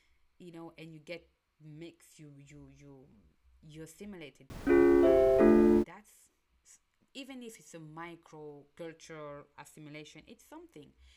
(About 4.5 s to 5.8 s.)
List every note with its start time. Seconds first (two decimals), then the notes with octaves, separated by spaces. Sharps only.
4.67 C#4 F4 G#4
5.03 G4 C5 E5
5.39 A3 D4 F4 A4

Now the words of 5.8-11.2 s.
That's even if it's a micro cultural assimilation it's something.